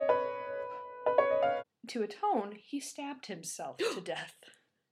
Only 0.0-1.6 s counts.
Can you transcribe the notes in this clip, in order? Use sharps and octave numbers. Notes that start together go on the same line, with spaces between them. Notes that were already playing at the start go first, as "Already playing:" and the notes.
Already playing: C#5 D#5
B4
B4
C#5
D#5
F5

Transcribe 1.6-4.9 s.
to atone, he stabbed himself to death.